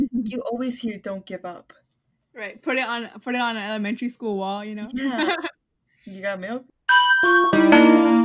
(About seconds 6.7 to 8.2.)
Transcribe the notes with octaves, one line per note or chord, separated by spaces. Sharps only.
B5 G6
F4 C#6
G3 D#4 E4
A#3 D4